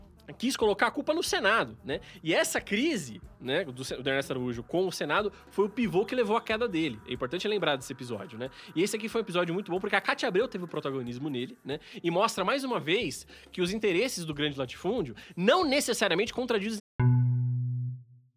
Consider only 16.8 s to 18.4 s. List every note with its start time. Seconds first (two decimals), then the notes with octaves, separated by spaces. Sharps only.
17.00 B2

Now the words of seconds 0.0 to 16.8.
quis colocar a culpa no Senado, né? E essa crise, né, do, do Ernesto Araújo com o Senado foi o pivô que levou a queda dele. É importante lembrar desse episódio, né? E esse aqui foi um episódio muito bom porque a Cátia Abreu teve o protagonismo nele, né? E mostra mais uma vez que os interesses do grande latifúndio não necessariamente contradizem os